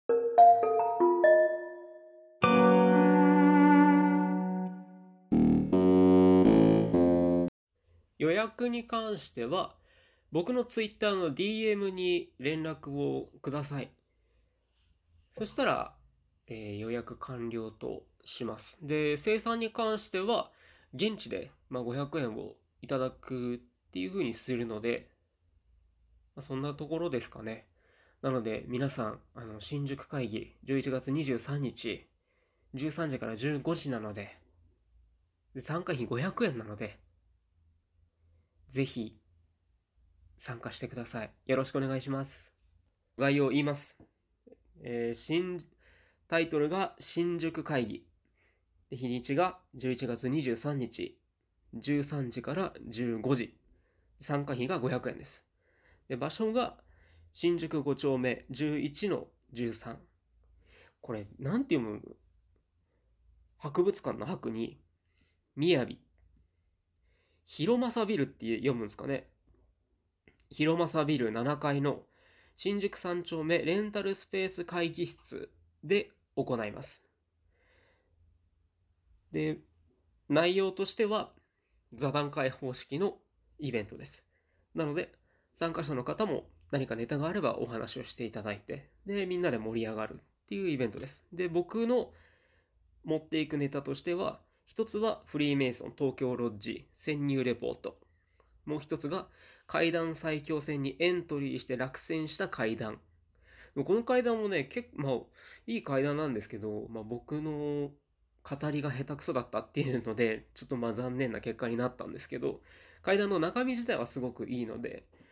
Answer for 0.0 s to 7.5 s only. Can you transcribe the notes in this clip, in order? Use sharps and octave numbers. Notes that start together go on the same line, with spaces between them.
A#4
F5
A4
A#5
F4
D#5
F#3 A#3 C#4 B4 D6
D4
D#1
F#2
A1
F2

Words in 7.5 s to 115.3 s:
予約に関しては、僕のツイッターの DM に連絡をください。そしたら、えー、予約完了とします。で、生産に関しては、現地で、まあ、500円をいただくっ ていう風にするので、まあ、そんなところですかね。なので、皆さん、あの、新宿会議、11月23日、13時から15時なので、で参加費500円なので、ぜひ、参加してください。よろしくお願いします。概要を言います。えー、新、タイトルが新宿会議。で日にちが11月23日、13時から15時。参加費が500円です。で場所が 新宿5丁目11の13。これ、なんて読む？博物館の博に、みやび広正ビルって読むんですかね。広正ビル7階の 新宿3丁目レンタルスペース会議室 で行います。で、内容としては座談会方式のイベントです。なので、参加者の方も何かネタがあればお話をしていただいて、で、みんなで盛り上がるっていうイベントです。で、僕の持っていくネタとしては、一つはフリーメイソン東京ロッジ潜入レポート。もう一つが階段最強戦にエントリーして落選した階段。この階段もね、結構、まあ、いい階段なんですけど、まあ僕の語りが下手くそだったっていうので、ちょっとまあ残念な結果になったんですけど、階段の中身自体はすごくいいので、